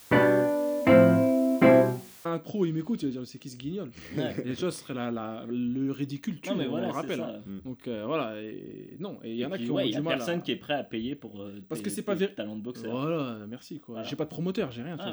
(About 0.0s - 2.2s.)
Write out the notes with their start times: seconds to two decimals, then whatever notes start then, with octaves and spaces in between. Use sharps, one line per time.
0.11 B2 G3 B3 D4
0.87 A2 F3 C4 E4
1.62 B2 G3 C4 E4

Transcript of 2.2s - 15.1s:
un, un pro il m'écoute, il va dire c'est qui ce guignol? Ouais. Et ça, ce serait la, la- le ridicule, tu Non, mais on voilà, le rappelle. ça. Donc euh, voilà, et non, et il y en a qui ouais, ont il y du a mal. personne à... qui est prêt à payer pour euh, Parce que c'est pas vér- talents de boxeur. Voilà, merci quoi. Voilà. J'ai pas de promoteur, j'ai rien. tu vois, Ah.